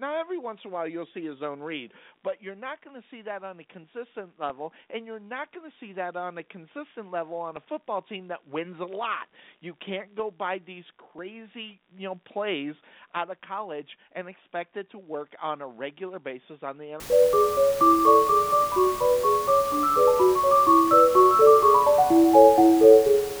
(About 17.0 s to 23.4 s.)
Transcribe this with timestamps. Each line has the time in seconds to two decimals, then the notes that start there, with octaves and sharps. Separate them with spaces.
17.10 B4 D5
17.33 G#4 D6
17.57 C#5
17.81 E4 D6
18.05 A4 D5 C#6
18.29 G#4 D6
18.52 D5 D6
18.72 B5
18.76 F#4 C#6
19.00 B4 D5 B5
19.23 G#4 C#6
19.48 C#5 D6
19.72 D4 D6
19.83 E6
19.96 G#4 B4 D5 D6
20.07 A5
20.19 F#4 B5
20.35 C#6
20.43 C#5
20.51 D6
20.67 E4 C#6
20.91 B4 D5 E6
21.15 F#4 C#6
21.31 E6
21.39 A4 D5
21.47 D6
21.63 G#4 C#6
21.74 B5
21.86 D5 A5
21.98 F#5
22.10 E4 F#5
22.33 A4 C#5 G#5
22.58 E4 F#5
22.81 A4 C#5
23.06 G#4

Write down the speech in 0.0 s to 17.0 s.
Now, every once in a while, you'll see a zone read, but you're not going to see that on a consistent level, and you're not going to see that on a consistent level on a football team that wins a lot. You can't go buy these crazy, you know, plays out of college and expect it to work on a regular basis on the